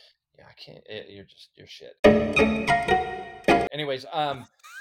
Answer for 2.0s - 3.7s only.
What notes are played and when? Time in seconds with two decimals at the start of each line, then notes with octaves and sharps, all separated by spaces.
2.04 D2 G#2 D3 D#3 E4
2.37 A3 C#4 D6 D#6
2.68 F5 A#5 B5 C#6
2.89 F#4 A#4
3.48 C2 C#4 G4 C#5 F5 B5